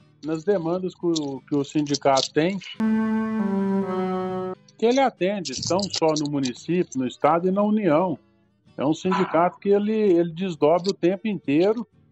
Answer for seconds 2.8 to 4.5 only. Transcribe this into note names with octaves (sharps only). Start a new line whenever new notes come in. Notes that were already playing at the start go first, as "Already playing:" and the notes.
Already playing: A3
G3
F#3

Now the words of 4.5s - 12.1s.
que ele atende, não só no município, no estado e na União. É um sindicato que ele, ele desdobra o tempo inteiro